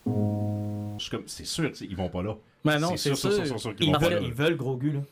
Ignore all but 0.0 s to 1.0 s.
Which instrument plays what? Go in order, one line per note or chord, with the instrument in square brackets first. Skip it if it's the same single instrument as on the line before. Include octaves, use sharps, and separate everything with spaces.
[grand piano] G#2